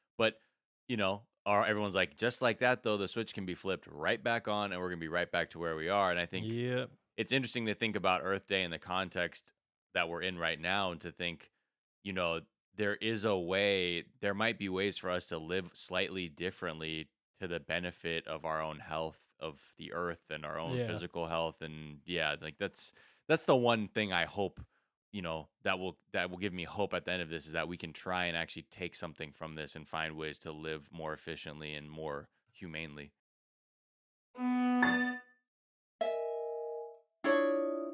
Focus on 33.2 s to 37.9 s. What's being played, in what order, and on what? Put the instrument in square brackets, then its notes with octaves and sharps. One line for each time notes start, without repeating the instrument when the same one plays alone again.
[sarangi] B3
[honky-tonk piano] A6
[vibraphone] A#4 D#5 G#5 [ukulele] E5
[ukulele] D4 E4 C#5 [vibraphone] F4 D5 D#6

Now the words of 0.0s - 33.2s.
But you know, are everyone's like just like that though the switch can be flipped right back on and we're going to be right back to where we are and I think Yeah. it's interesting to think about Earth Day in the context that we're in right now and to think, you know, there is a way, there might be ways for us to live slightly differently to the benefit of our own health of the earth and our own Yeah. physical health and yeah, like that's that's the one thing I hope you know that will that will give me hope at the end of this is that we can try and actually take something from this and find ways to live more efficiently and more humanely.